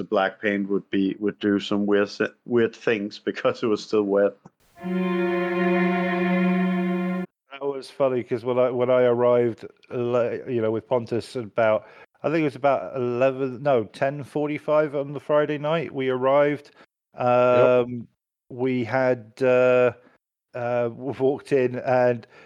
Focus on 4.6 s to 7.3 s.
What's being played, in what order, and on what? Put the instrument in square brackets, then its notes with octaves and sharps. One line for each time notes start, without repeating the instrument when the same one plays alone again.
[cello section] F#3 F4